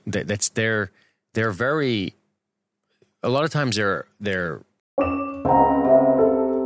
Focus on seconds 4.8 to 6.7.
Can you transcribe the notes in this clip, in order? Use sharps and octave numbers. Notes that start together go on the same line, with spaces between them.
C#4 D6 E7
C#2 C4 F#5 A#5
C3
A4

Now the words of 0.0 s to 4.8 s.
That, that's they're they're very. A lot of times they're they're